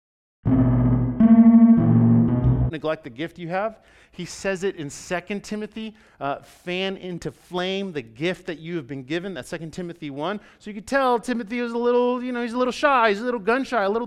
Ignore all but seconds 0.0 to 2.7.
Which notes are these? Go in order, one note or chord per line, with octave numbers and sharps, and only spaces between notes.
A1 B2 B3 C4
A3 A#3
A#2 E3
B2
B1 C3